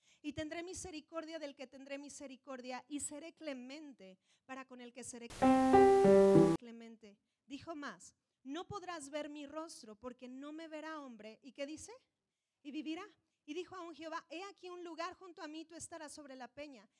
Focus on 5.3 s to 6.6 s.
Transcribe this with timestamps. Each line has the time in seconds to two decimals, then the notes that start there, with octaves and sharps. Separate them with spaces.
5.42 C4
5.73 G4
6.04 G3
6.35 E3